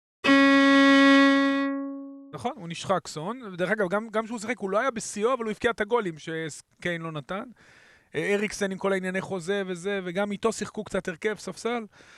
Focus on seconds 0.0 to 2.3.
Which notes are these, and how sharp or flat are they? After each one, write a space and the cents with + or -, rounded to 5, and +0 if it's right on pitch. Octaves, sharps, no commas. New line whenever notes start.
C#4 -10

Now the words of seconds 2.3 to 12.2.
נכון? הוא נשחק סון. ודרך אגב, גם, גם כשהוא שיחק הוא לא היה בשיאו, אבל הוא הבקיע את הגולים שקיין לא נתן. אה, אריקסן עם כל הענייני חוזה וזה, וגם איתו שיחקו קצת הרכב, ספסל.